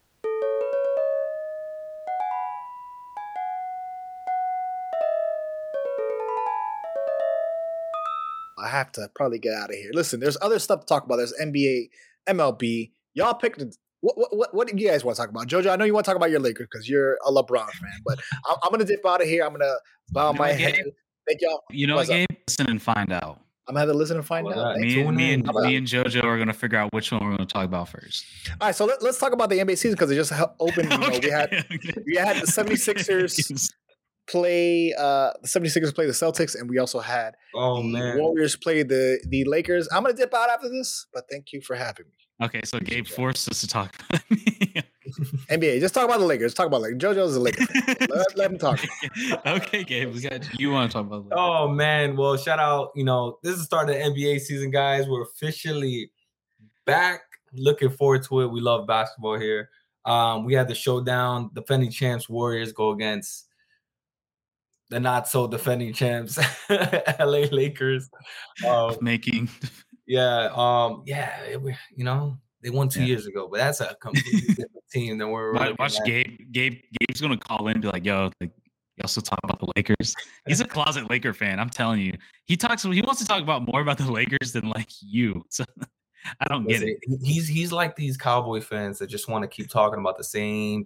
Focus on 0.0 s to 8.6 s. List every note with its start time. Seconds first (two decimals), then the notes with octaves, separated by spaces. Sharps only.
0.24 A4
0.42 C#5
0.61 B4
0.73 C#5
0.85 C#5
0.97 D#5
2.07 F#5
2.20 G#5
2.31 B5
3.17 G#5
3.36 F#5
4.27 F#5
4.93 E5
5.01 D#5
5.74 C#5
5.85 B4
5.98 A4
6.10 B4
6.20 A5
6.29 B5
6.37 A5
6.46 G#5
6.84 E5
6.96 C#5
7.07 D#5
7.20 E5
7.94 D#6
8.06 E6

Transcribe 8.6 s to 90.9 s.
I have to probably get out of here. Listen, there's other stuff to talk about. There's NBA, MLB. Y'all picked. What, what, what, what do you guys want to talk about? JoJo, I know you want to talk about your Lakers because you're a LeBron fan, but I'm, I'm going to dip out of here. I'm going to bow You know my what, head. Gabe? Thank y'all. You know What's what, up? Gabe? Listen and find out. I'm going to have to listen and find Well, out. that- Me and me and, me and JoJo are gonna figure out which one we're gonna talk about first. All right, so let, us talk about the NBA season because it just opened. You know, we had we had the 76ers play uh the 76ers play the Celtics and we also had oh the man, Warriors play the the Lakers. I'm gonna dip out after this, but thank you for having me. Okay, so Gabe forced us to talk about. NBA, just talk about the Lakers. Talk about like JoJo's a Lakers. fan. let, let him talk. okay, Gabe, we got you. Want to talk about? Oh man, well, shout out. You know, this is the start of the NBA season, guys. We're officially back. Looking forward to it. We love basketball here. Um, we had the showdown. Defending champs Warriors go against the not so defending champs LA Lakers. Um, making yeah, um, yeah, it- you know, they won two Yeah. years ago, but that's a completely different team than we're watch, watch at. Gabe. Gabe. Gabe's gonna call in and be like, "Yo, like, y'all still talk about the Lakers?" He's a closet Laker fan. I'm telling you. He talks. He wants to talk about more about the Lakers than like you. So I don't get it. He's he's like these Cowboy fans that just want to keep talking about the same